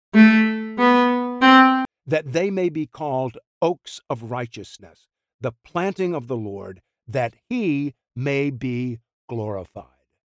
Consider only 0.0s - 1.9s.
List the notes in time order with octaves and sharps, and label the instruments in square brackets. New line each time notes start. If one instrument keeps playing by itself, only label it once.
[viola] A3
B3
C4